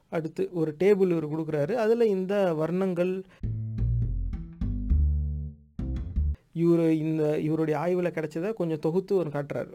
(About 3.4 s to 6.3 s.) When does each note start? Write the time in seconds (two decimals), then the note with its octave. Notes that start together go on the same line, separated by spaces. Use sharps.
3.43 A2
3.78 A#1
4.02 F1
4.33 E3
4.61 G1
4.90 D2
5.79 C2
5.96 F2
6.16 D2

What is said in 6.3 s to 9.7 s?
இவர் இந்த இவருடைய ஆய்வில் கிடைச்சதை கொஞ்சம் தொகுத்து ஒரு காட்டுறாரு.